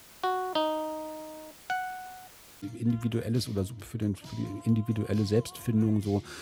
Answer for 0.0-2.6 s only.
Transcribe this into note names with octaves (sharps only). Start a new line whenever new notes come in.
F#4
D#4
F#5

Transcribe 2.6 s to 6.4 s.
individuelles oder so für, den, für die individuelle Selbstfindung so,